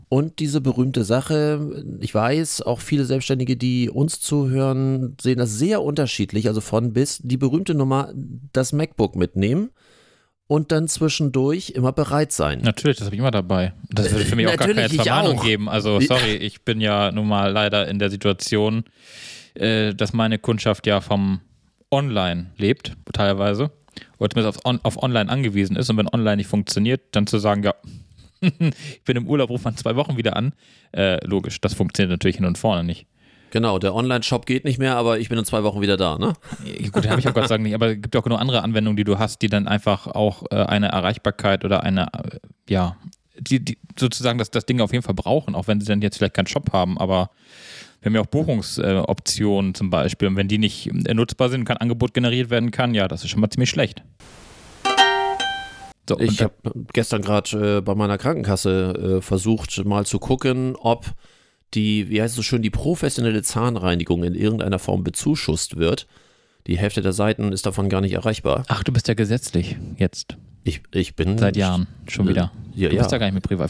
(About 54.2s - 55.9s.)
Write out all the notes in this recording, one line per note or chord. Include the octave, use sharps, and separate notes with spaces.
G4 E5
G4 F5 G5 A#5
G5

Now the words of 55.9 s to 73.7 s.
So, Ich habe gestern gerade äh, bei meiner Krankenkasse äh, versucht, mal zu gucken, ob die, wie heißt es so schön, die professionelle Zahnreinigung in irgendeiner Form bezuschusst wird. Die Hälfte der Seiten ist davon gar nicht erreichbar. ach, du bist ja gesetzlich jetzt, Ich, ich bin. seit Jahren schon wieder. Ja, du bist ja. ja gar nicht mehr privat.